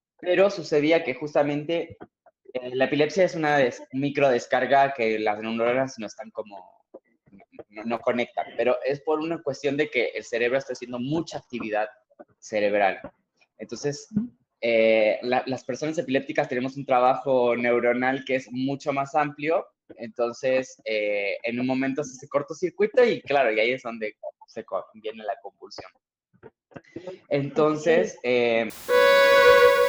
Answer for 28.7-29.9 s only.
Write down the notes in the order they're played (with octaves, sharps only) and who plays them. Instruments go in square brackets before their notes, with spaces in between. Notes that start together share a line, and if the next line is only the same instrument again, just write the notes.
[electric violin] B4 C#5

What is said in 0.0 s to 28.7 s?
pero sucedía que justamente eh, la epilepsia es una micro descarga que las neuronas no están como, no, conectan, pero es por una cuestión de que el cerebro está haciendo mucha actividad cerebral. Entonces, eh, las personas epilépticas tenemos un trabajo neuronal que es mucho más amplio, entonces en un momento se hace cortocircuito y claro, y ahí es donde se viene la convulsión. Entonces,